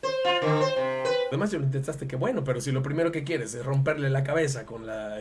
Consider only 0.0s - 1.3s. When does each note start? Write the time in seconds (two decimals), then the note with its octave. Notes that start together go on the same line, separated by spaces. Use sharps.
0.03 C5
0.25 F4
0.42 D3
0.61 C5
0.76 C3
1.05 B4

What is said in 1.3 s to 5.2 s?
demás ya lo intentaste, qué bueno, pero si lo primero que quieres es romperle la cabeza con la,